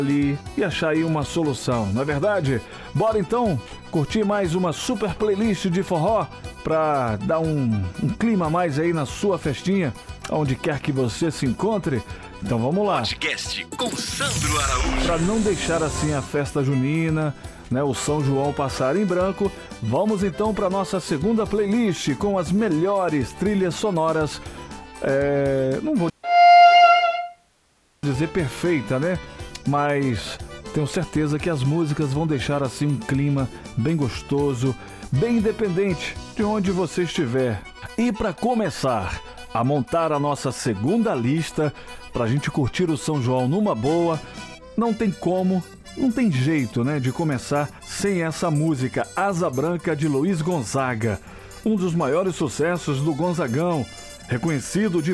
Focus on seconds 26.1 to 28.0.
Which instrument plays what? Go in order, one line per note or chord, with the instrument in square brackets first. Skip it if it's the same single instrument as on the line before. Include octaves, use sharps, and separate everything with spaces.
[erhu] F5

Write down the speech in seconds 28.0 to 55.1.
dizer perfeita, né? Mas tenho certeza que as músicas vão deixar assim um clima bem gostoso, bem independente de onde você estiver. E para começar a montar a nossa segunda lista, para a gente curtir o São João numa boa, não tem como, não tem jeito, né, de começar sem essa música Asa Branca de Luiz Gonzaga, um dos maiores sucessos do Gonzagão, reconhecido de